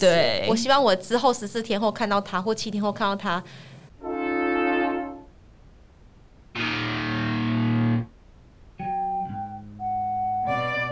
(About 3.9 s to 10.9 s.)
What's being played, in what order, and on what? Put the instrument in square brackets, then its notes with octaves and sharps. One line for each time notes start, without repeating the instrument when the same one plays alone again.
[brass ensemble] C#4 D#4 F4 A4
[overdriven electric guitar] A#2 D#3
[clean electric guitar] F#3 [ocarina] G5
[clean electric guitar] C2 G#2
[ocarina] F#5
[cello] B2 D5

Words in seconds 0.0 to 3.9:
对我希望我之后十四天后看到他，或七天后看到他。